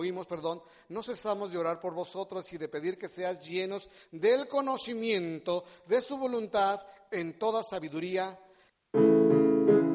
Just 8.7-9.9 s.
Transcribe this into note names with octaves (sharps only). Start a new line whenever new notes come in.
C#3 E3 A3
C#3 E3
C#3 E3 G#3